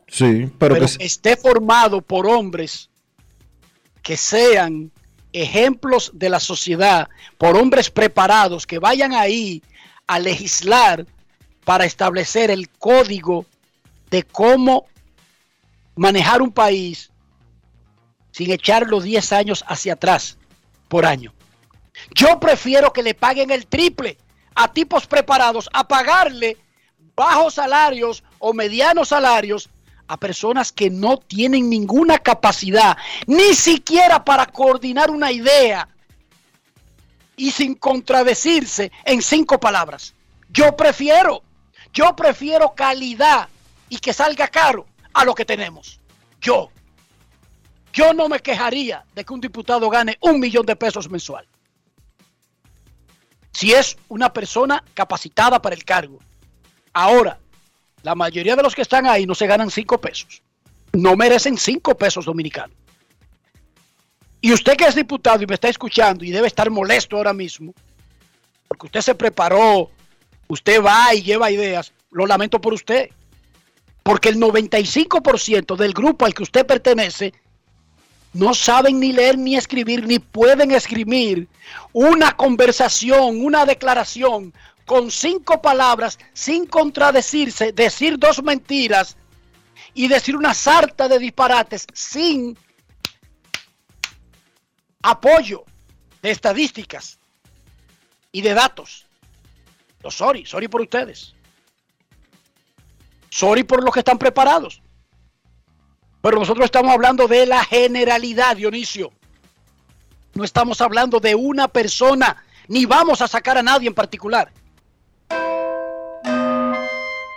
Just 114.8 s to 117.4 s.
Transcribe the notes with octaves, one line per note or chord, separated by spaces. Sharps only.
E4 C5
B3 C5 D#5 A5
C6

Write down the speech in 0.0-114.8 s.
Sí, pero, Pero, que se- esté formado por hombres que sean ejemplos de la sociedad, por hombres preparados que vayan ahí a legislar para establecer el código de cómo manejar un país sin echar los 10 años hacia atrás por año. Yo prefiero que le paguen el triple a tipos preparados a pagarle bajos salarios o medianos salarios a personas que no tienen ninguna capacidad, ni siquiera para coordinar una idea y sin contradecirse en cinco palabras. Yo prefiero, yo prefiero calidad y que salga caro a lo que tenemos. Yo, yo no me quejaría de que un diputado gane un millón de pesos mensual. Si es una persona capacitada para el cargo. Ahora, la mayoría de los que están ahí no se ganan cinco pesos. No merecen cinco pesos dominicanos. Y usted que es diputado y me está escuchando y debe estar molesto ahora mismo, porque usted se preparó, usted va y lleva ideas, lo lamento por usted. Porque el 95% del grupo al que usted pertenece no saben ni leer ni escribir, ni pueden escribir una conversación, una declaración con cinco palabras, sin contradecirse, decir dos mentiras y decir una sarta de disparates sin apoyo de estadísticas y de datos. Los sorry, sorry por ustedes. Sorry por los que están preparados. Pero nosotros estamos hablando de la generalidad, Dionisio. No estamos hablando de una persona, ni vamos a sacar a nadie en particular.